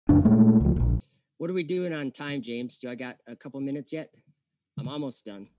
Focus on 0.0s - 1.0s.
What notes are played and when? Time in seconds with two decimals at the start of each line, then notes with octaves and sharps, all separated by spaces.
0.09 A1 F2 C#3 D4
0.25 A#2 G#3 A3
0.60 C#2 F3
0.76 D1 A#1